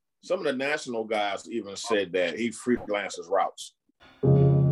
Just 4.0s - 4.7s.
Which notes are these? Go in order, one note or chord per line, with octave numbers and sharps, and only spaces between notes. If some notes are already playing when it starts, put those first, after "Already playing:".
F2 C#3 G#3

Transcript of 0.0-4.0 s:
some of the national guys even said that he freelances routes.